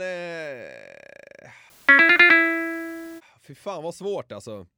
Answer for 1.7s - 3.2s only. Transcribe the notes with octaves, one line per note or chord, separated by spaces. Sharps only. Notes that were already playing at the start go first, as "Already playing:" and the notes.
C#4
E4
F4
F4
E4